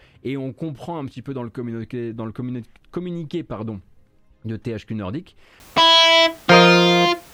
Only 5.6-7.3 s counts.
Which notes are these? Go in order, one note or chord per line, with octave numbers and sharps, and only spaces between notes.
E4
F3 F4 A#4 D#5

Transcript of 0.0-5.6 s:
et on comprend un petit peu dans le communiqué, de THQ Nordic